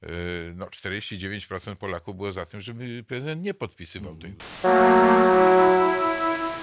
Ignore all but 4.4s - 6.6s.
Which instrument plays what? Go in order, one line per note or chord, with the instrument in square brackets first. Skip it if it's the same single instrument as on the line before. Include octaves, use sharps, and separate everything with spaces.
[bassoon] F#3 [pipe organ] A3 A#3
[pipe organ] E4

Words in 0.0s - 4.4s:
no 49% Polaków było za tym, żeby prezydent nie podpisywał tej mhm.